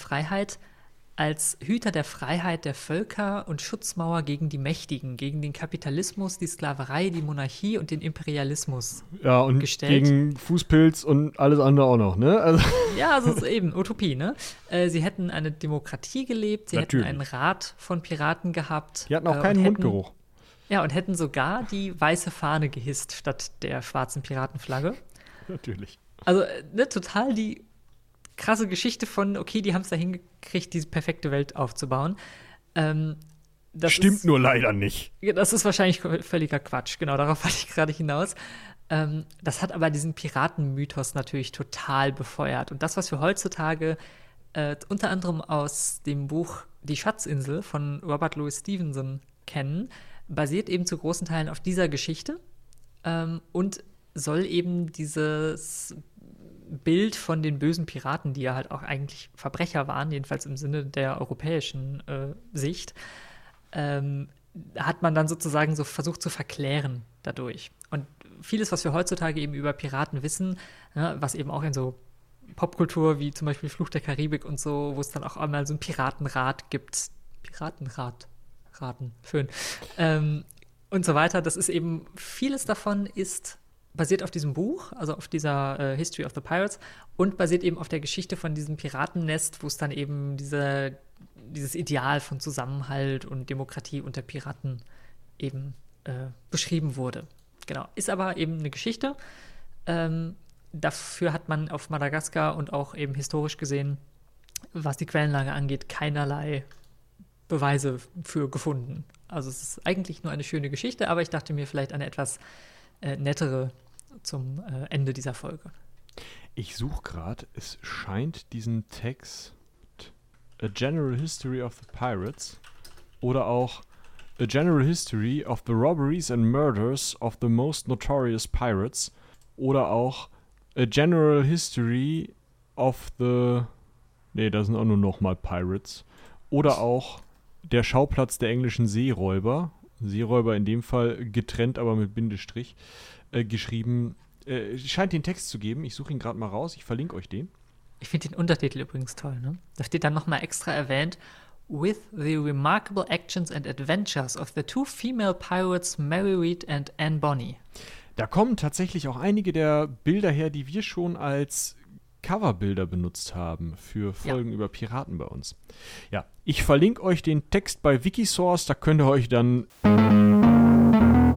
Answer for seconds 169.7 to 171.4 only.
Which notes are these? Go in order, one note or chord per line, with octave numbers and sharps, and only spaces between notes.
G#2 G#3
A3
G#3
F#2 D3 A#3
A3
E2 B2 A#3
B3